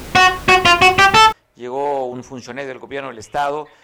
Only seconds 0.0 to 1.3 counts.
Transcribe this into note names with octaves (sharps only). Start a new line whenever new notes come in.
F#4
F#4
F4
F#4
G4
A4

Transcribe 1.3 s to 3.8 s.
Llegó un funcionario del gobierno del estado,